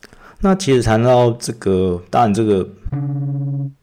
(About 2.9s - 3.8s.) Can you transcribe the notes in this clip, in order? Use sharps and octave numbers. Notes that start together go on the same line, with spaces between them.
C#3 D4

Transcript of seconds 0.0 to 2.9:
那其实谈到这个，当然这个